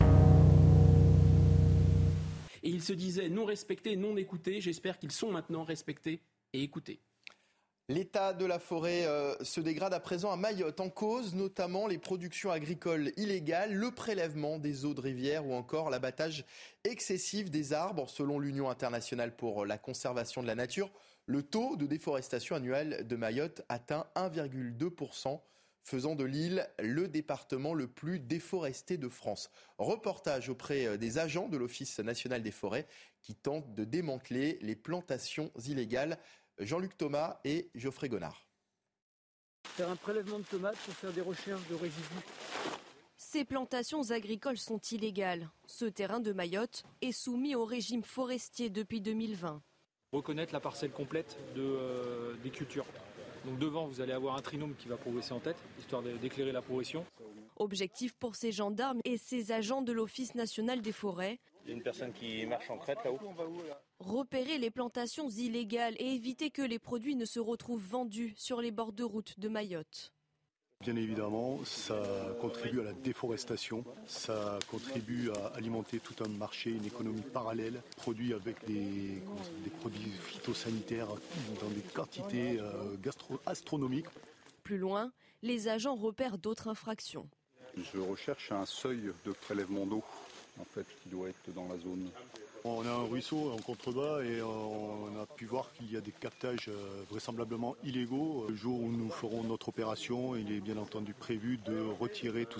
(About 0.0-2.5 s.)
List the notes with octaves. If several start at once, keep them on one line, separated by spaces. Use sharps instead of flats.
C2 F#2 D#3